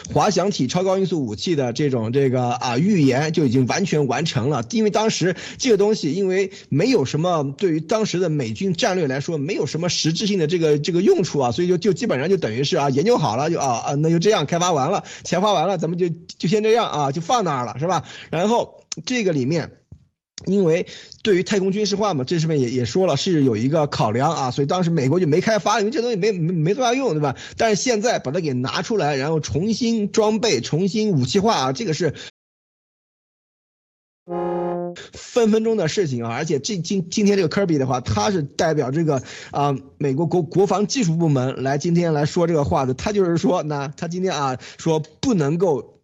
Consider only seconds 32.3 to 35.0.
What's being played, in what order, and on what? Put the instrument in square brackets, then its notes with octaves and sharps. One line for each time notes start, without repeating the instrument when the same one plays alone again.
[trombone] F3 [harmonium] F#3 F4 G#4